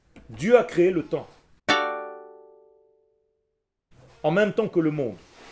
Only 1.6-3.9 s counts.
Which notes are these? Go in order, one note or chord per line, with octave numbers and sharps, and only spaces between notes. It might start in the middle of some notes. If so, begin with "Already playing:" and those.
F#4 G4 A4 D5 F5 G5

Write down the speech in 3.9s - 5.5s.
en même temps que le monde.